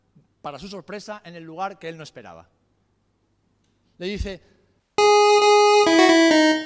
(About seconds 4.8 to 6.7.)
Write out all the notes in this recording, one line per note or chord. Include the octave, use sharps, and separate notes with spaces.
G#4
G#4
E4
F#4
E4
D#4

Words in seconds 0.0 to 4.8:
para su sorpresa, en el lugar que él no esperaba. Le dice,